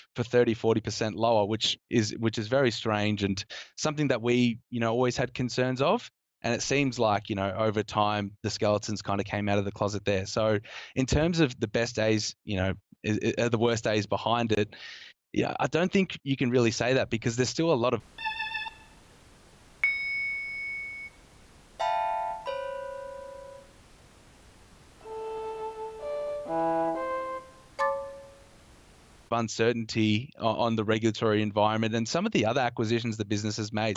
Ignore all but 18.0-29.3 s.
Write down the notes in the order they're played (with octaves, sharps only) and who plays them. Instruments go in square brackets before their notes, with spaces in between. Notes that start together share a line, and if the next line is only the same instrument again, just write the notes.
[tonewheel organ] A5
[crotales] C#7
[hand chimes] E5 F5 G5 A5 B5
C5 C#5 B5
[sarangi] A4
D5
E3
C5
[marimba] C#5 A5 C6 D6 A6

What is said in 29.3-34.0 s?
uncertainty on the regulatory environment and some of the other acquisitions the business has made.